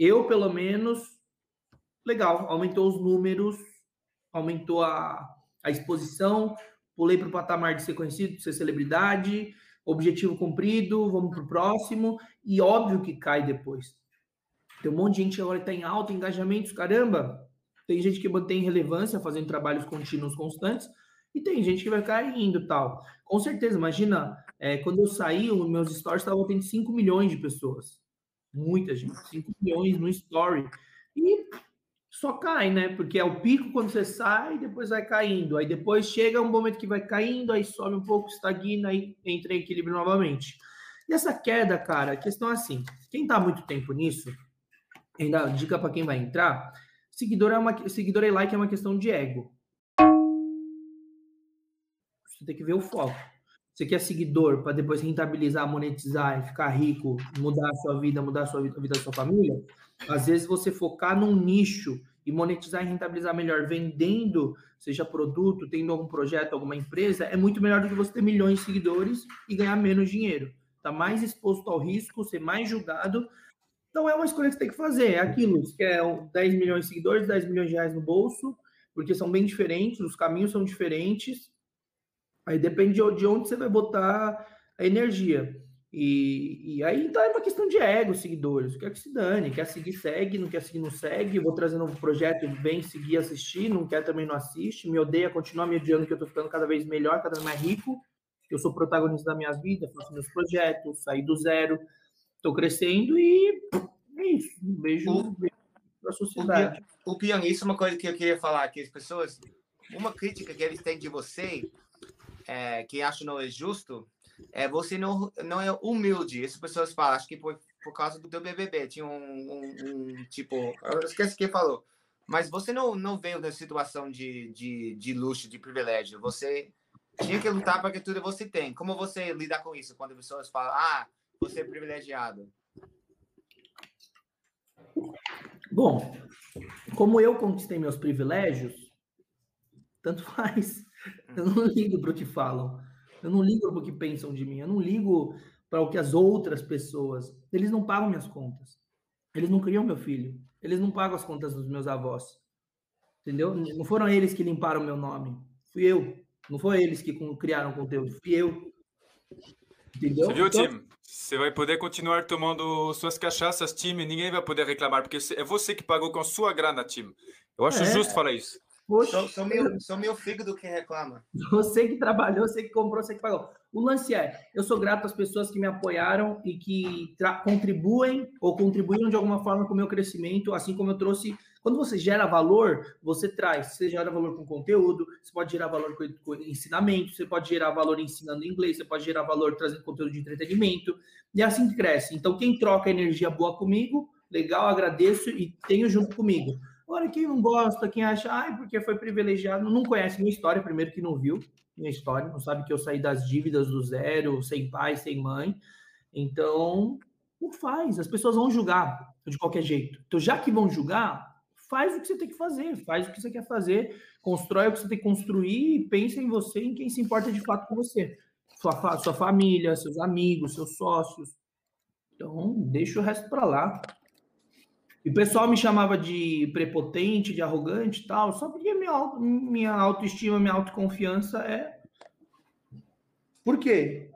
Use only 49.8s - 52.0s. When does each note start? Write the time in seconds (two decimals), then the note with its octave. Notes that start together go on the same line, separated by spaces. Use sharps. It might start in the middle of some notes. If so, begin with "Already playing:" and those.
49.98 D#4 D#5 F#5 C#6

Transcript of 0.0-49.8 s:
Eu, pelo menos, legal. Aumentou os números, aumentou a, a exposição. Pulei para o patamar de ser conhecido, de ser celebridade. Objetivo cumprido, vamos para o próximo. E óbvio que cai depois. Tem um monte de gente agora que está em alto engajamentos, caramba. Tem gente que mantém relevância, fazendo trabalhos contínuos constantes, e tem gente que vai caindo tal. Com certeza, imagina, é, quando eu saí, os meus stories estavam tendo 5 milhões de pessoas. Muita gente, 5 milhões no story. E só cai, né? Porque é o pico quando você sai, depois vai caindo. Aí depois chega um momento que vai caindo, aí sobe um pouco, estagna, aí entra em equilíbrio novamente. E essa queda, cara, a questão é assim: quem tá muito tempo nisso, ainda dica para quem vai entrar, seguidor é uma seguidor e like é uma questão de ego.